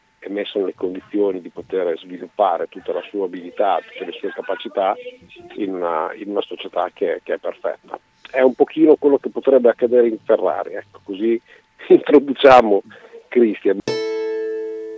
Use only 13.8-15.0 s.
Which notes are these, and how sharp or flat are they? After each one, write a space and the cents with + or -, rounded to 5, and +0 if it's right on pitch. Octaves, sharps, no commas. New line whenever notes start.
E4 -5 A4 +0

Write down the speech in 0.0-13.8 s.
è messo nelle condizioni di poter sviluppare tutta la sua abilità, tutte le sue capacità in una, in una società che, che, è perfetta. È un pochino quello che potrebbe accadere in Ferrari, ecco, così introduciamo Cristian.